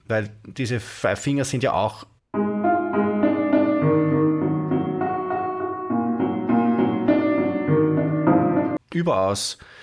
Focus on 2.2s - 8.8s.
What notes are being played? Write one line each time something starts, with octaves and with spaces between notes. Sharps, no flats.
G#3
F4
G#3
D4
D4
D#3
D#3
F#3
F#3
F#4
F#4
F#4
A#2
F#3
A#2
F#3
D4
F#3
D#3
D4
F3
D4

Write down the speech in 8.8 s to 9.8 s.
überaus